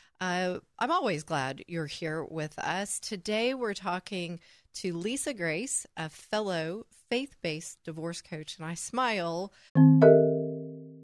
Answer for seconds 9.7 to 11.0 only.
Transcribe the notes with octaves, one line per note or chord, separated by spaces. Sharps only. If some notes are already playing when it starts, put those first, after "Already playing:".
D#3 C4
G4 A4 A#4 D#5 E5